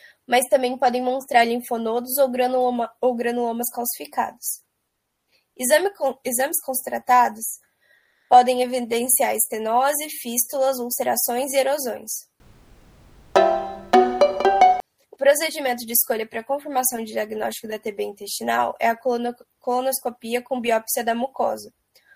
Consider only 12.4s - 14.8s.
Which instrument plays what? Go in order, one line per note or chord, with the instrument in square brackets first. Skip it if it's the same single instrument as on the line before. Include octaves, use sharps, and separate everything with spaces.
[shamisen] G3 F4 E5
B3 F#4
D5
G4 D5
F#5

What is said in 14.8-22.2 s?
O procedimento de escolha para confirmação de diagnóstico da TB intestinal é a colonoscopia com biópsia da mucosa.